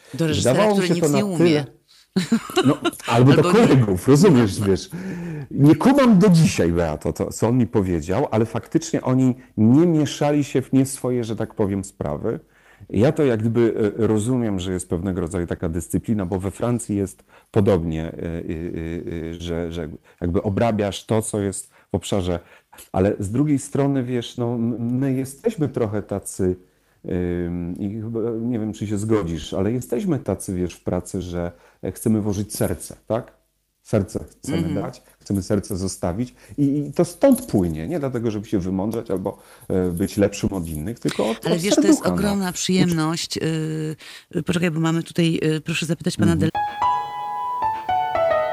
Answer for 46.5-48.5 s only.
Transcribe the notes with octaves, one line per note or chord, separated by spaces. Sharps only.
G#5
B5
A5
F#5
E5
D#5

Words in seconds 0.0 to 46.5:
Do reżysera, Wydawało który się nic to nie umie. tyle- No, albo, do Albo nie. kolegów, rozumiesz, wiesz. Nie kumam do dzisiaj, Beato, to, co on mi powiedział, ale faktycznie oni nie mieszali się w nie swoje, że tak powiem, sprawy. Ja to jak gdyby e, rozumiem, że jest pewnego rodzaju taka dyscyplina, bo we Francji jest podobnie, e, e, że, że jakby obrabiasz to, co jest obszarze, ale z drugiej strony, wiesz, no, my jesteśmy trochę tacy, I chyba, nie wiem, czy się zgodzisz, ale jesteśmy tacy, wiesz, w pracy, że e, chcemy włożyć serce, tak? Serce chcemy Mhm. dać, chcemy serce zostawić i, to stąd płynie, nie dlatego, żeby się wymądrzać albo e, być lepszym od innych, tylko od Ale od wiesz, to jest no. ogromna przyjemność. Yy, poczekaj, bo mamy tutaj, yy, proszę zapytać pana Mhm.